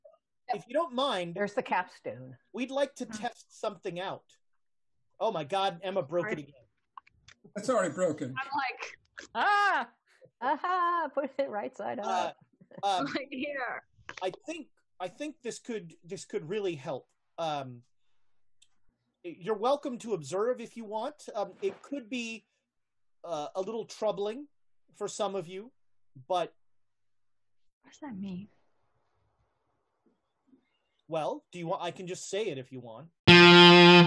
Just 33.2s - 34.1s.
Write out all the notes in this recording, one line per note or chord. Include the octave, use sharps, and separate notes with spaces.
F3